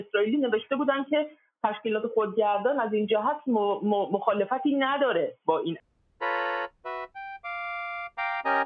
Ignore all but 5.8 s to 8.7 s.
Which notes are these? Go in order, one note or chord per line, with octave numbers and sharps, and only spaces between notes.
F4 A4 B4 C#5 A#5 B5
F#4 B4 E5
G5
F5 D6
F5 G5 A#5 D6
C#4 G4 A#4 D#5 G#5 A#5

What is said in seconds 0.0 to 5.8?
اسرائیلی نوشته بودن که تشکیلات خودگردان از این جهت مخالفتی نداره با این